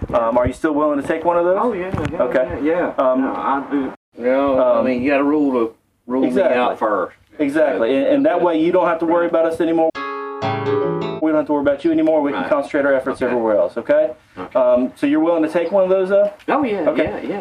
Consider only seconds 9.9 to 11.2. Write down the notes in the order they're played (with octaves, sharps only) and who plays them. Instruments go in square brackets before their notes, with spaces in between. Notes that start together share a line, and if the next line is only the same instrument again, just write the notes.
[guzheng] C#4 G#4 A4
[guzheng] A2 C#3 G3 [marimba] E5 G5 A#5
[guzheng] G2 [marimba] G4 G#4
[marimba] E3 F4 C#5
[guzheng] A3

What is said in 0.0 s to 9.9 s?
Um, are you still willing to take one of those? Oh yeah. yeah Okay. Yeah. yeah. Um, no, I do. No, I um, mean you got to rule the rule Exactly. me out first. Exactly, and, and that way you don't have to worry about us anymore.